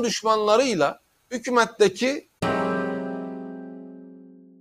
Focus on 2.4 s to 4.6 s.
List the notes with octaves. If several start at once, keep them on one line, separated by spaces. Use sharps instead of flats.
F#3 G#3 C4 D#4 E4 G4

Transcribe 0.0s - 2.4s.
düşmanlarıyla hükümetteki